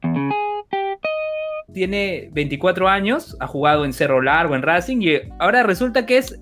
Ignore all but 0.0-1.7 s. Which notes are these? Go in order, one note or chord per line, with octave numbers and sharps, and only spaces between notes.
E2
C#3
G#4
G4
D#5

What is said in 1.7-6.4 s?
Tiene 24 años, ha jugado en Cerro Largo, en Racing, y ahora resulta que es,